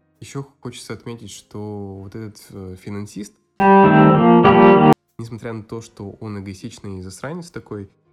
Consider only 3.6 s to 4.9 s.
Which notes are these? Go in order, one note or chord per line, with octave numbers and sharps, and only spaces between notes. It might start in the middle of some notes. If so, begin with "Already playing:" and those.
Already playing: G3 G4
D#3 A3 C4
F3 A#3
F3 G3 A#3 G4
D#3 A#3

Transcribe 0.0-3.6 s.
Еще хочется отметить, что вот этот э, финансист,